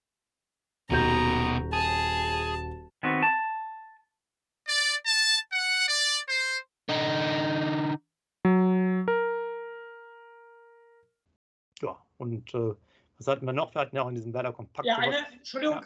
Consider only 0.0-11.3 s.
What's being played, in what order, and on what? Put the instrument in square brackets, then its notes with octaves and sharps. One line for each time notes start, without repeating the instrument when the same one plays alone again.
[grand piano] D#1 F#4 G6 [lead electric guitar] B2 D#3 [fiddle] A#5
[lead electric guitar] G#4 [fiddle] A5
[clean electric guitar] D#3 B3 C4 F#4
A5
[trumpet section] D5
A5
F#5
D5
C5
[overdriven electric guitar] D3 D#4
[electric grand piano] F#3
A#4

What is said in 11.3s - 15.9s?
Ja, und äh, was hatten wir noch? Wir hatten ja auch in diesem Werder Kompakt. Ja, eine, Entschuldigung, ja.